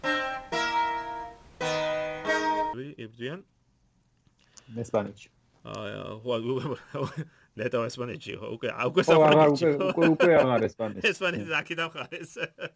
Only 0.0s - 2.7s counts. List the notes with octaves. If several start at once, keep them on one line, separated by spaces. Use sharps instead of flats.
C4 D4
A#3 E4 A#4
D#3 B3 B4
G#3 D#4 A#4